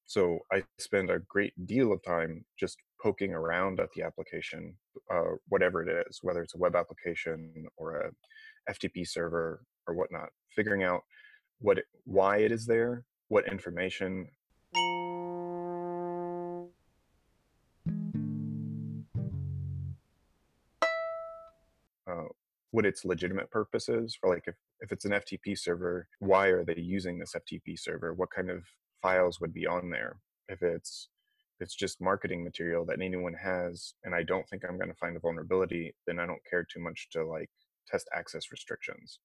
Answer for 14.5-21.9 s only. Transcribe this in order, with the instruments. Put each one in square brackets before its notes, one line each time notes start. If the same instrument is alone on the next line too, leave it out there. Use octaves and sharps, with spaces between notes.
[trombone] F3 [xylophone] A#5 C#7 F#7
[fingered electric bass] E3 F3 G#3
A2 D#3 A3 D4
A2 C3 D#3 G3
F#2 C#3
[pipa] E5